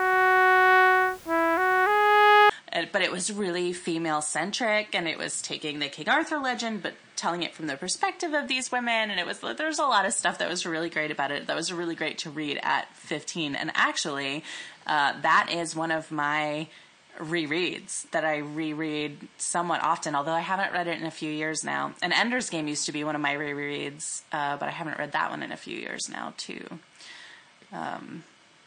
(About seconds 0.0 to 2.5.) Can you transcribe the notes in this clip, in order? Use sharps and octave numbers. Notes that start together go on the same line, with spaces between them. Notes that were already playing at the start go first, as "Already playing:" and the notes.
Already playing: F#4
E4
F#4
G#4